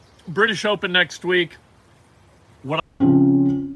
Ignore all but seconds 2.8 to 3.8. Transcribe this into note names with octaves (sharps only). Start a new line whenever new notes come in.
C#3 F3 C4 C#4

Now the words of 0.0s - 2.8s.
British Open next week. What